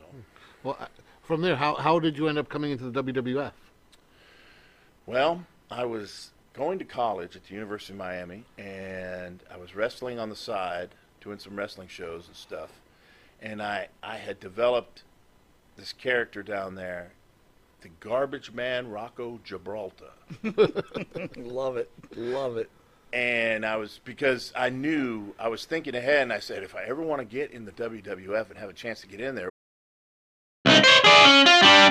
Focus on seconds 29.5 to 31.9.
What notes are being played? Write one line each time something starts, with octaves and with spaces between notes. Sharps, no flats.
C2 D#4
C5 C#5
G#4 D5
C#4
F4
G3 D4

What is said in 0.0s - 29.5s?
Hmm. Well, from there, how how did you end up coming into the WWF? Well, I was going to college at the University of Miami, and I was wrestling on the side, doing some wrestling shows and stuff. And I, I had developed this character down there, the garbage man Rocco Gibraltar. Love it. Love it. And I was because I knew I was thinking ahead, and I said, if I ever want to get in the WWF and have a chance to get in there,